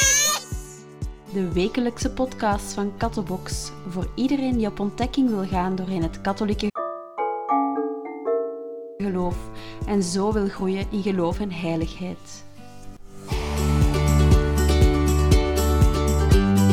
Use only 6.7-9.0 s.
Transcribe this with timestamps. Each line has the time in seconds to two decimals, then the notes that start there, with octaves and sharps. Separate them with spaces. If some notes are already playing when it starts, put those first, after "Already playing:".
6.75 F4 D5 E5 D6 D#6
7.18 F4 A4 B4 C#5 G#5 C6
7.49 C#4 F5 F#5 G#5 A5 D6
7.75 D4 A4
8.05 E4 F#5
8.25 G4 A#4 E5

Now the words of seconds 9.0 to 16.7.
geloof en zo wil groeien in geloof en heiligheid.